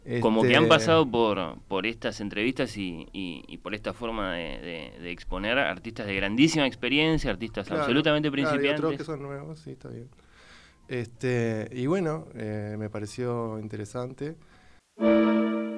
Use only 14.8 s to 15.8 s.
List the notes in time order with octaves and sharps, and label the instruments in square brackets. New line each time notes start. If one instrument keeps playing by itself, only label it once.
[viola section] A3 E4 A#4 D5